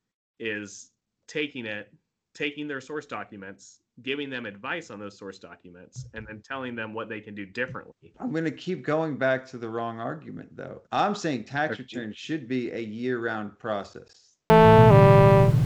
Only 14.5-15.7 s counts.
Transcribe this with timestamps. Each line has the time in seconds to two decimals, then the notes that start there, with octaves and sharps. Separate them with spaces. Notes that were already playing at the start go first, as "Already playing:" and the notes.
Already playing: E3 A3
14.65 A2
14.77 B2
14.91 D3 G3